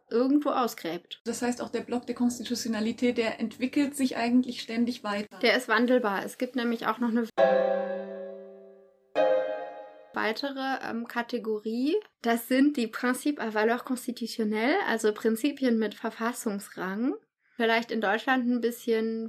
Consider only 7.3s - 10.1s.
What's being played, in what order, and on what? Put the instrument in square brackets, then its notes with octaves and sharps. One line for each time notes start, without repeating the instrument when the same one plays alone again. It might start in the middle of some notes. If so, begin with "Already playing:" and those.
[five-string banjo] G3 G4 C5 C#5 E5
C5 D#5 F5 G#5